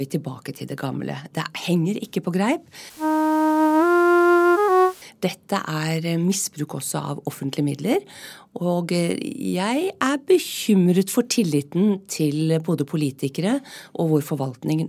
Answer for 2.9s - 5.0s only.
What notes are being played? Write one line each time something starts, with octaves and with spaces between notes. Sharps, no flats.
D#4
F4
G#4
F#4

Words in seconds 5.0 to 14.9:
Dette er eh, misbruk også av offentlige midler. Og eh, jeg er bekymret for tilliten til både politikere og vår forvaltning